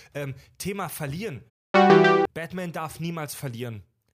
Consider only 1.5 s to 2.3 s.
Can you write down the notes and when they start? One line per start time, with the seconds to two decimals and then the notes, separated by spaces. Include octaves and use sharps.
1.74 G3 F#4
1.90 E3 G4
2.04 G4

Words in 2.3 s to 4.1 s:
Batman darf niemals verlieren.